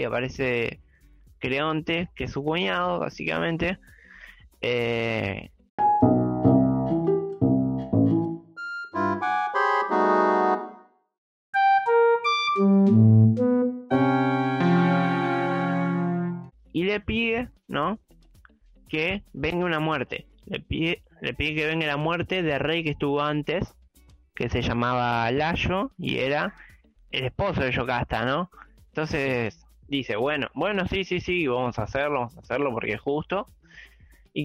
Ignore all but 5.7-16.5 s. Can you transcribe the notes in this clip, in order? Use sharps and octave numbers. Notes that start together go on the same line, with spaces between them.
G#5
B1
C2
E3
G4
C2
A1
E3
F6
G2 E4 F4
F#5 G#5 D6
G4 G#4 C5 C#5 B5 C6
G3 A3 B3 D#4 F#4 G#4
G5
A#4
D6
G3
A2
B3
C3 C#4 G5
F3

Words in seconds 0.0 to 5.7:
aparece Creonte, que es su cuñado, básicamente, eh,